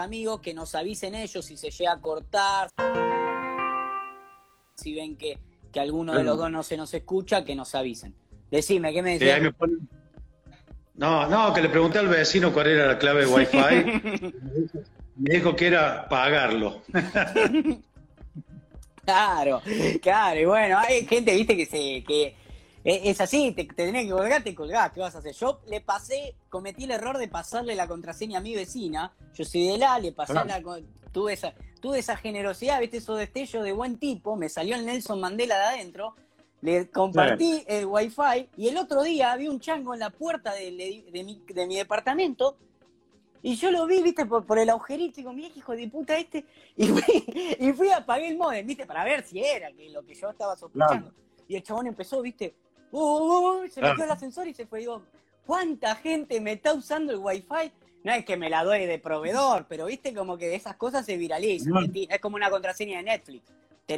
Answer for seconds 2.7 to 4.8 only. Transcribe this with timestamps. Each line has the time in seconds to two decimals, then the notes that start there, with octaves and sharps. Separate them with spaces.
2.79 A#3 C5
2.95 F3 A#4
3.11 C4
3.27 F4
3.43 C4
3.58 G4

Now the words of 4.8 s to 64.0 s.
si ven que, que alguno de los dos no se nos escucha, que nos avisen. Decime, ¿qué me decías? No, no, que le pregunté al vecino cuál era la clave de Wi-Fi. me dijo que era pagarlo. claro, claro, y bueno, hay gente, viste, que se, que es así, te, tenés que colgar, te colgás, ¿qué vas a hacer? Yo le pasé, cometí el error de pasarle la contraseña a mi vecina, yo soy de la, le pasé la, tuve esa, tuve esa generosidad, viste, esos destellos de buen tipo, me salió el Nelson Mandela de adentro, le compartí el wifi y el otro día había un chango en la puerta de, mi, departamento y yo lo vi, viste, por, el agujerito y digo, mira hijo de puta este, y fui, y fui a apagar el modem, viste, para ver si era que lo que yo estaba sospechando. Y el chabón empezó, viste, Uh, uh, uh, se metió el ascensor y se fue. Digo, ¿cuánta gente me está usando el wifi? No es que me la doy de proveedor, pero viste como que esas cosas se viralizan. Es como una contraseña de Netflix. Te